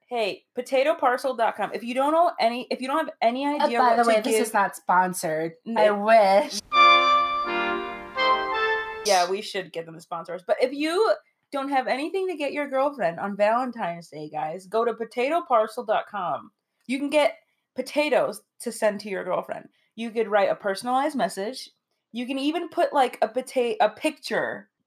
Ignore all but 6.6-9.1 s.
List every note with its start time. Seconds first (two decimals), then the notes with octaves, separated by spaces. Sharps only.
6.73 C4 F4 D5 D6
7.45 G3 A#3 D4 F4
8.17 A3 D#4 G4 C5 C6
8.52 A4 A5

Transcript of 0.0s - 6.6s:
hey potatoparcel.com. If you don't know any, if you don't have any Uh, idea, by what the way, this give, is not sponsored. I wish.